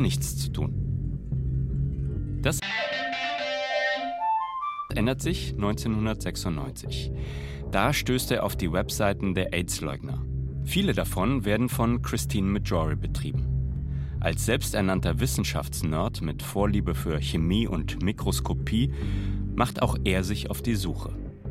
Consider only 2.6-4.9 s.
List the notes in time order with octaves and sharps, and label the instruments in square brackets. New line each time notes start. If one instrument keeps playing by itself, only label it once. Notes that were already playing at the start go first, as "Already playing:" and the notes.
[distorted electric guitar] G3
A3
[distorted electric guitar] C4 [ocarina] F5
[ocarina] D5
[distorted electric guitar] C4
[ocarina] F5
[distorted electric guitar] C4
[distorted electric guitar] D4 [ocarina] F5
[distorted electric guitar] C4 [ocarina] D5
[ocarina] F5
D5
F5
A5
C6
D6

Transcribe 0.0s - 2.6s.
nichts zu tun. Das